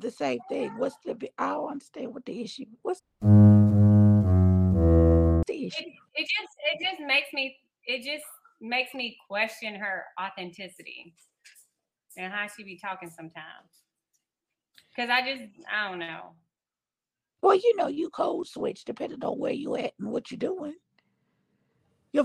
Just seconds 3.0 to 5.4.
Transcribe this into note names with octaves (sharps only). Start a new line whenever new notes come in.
G#2
G#2
F#2
E2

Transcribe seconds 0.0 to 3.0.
the same thing. What's the? bi- I don't understand what the issue. What's